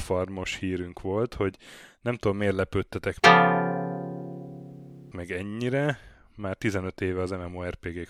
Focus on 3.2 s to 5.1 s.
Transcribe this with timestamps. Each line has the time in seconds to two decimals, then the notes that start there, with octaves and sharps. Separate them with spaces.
3.24 C#3 F3 B3 F4 G4 A4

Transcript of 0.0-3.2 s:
farmos hírünk volt, hogy nem tudom miért lepődtetek